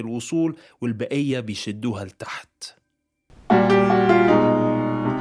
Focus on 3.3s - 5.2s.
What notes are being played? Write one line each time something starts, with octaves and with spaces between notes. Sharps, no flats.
A#2 G3 F#4
G4
F#4
F4
B2 G#3 D#4
C3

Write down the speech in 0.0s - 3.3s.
الوصول والبقية بيشدوها لتحت.